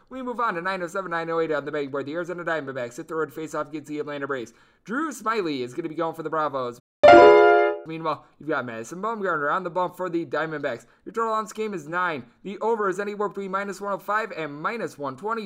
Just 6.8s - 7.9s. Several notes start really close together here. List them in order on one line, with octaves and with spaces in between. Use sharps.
D5 F5 F4 B4 G#4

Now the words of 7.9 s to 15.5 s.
Meanwhile, you've got Madison Bumgarner on the bump for the Diamondbacks. Your total on this game is 9. The over is anywhere between minus 105 and minus 120.